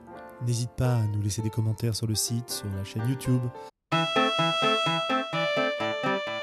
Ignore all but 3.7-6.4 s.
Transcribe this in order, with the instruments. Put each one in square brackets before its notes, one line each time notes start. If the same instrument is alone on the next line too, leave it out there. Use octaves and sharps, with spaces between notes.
[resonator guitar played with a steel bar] E3 [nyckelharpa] E5
[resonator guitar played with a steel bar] A3 C4
E3
A3 C4
E3
A3 C4
[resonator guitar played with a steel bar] E3 [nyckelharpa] D5
[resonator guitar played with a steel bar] A3 C4
[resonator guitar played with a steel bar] A2 [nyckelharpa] D5
[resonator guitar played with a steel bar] G3 C4
A2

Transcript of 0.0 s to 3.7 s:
n'hésite pas à nous laisser des commentaires sur le site, sur la chaîne YouTube,